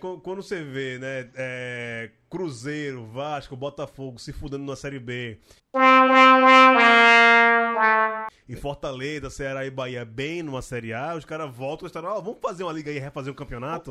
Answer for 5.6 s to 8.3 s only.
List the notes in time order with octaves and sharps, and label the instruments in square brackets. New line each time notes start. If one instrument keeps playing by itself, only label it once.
[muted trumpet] C4
C4
C4
A#3
A3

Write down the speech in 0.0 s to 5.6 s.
Qu- Quando você vê, né? é, Cruzeiro, Vasco, Botafogo se fudendo na Série B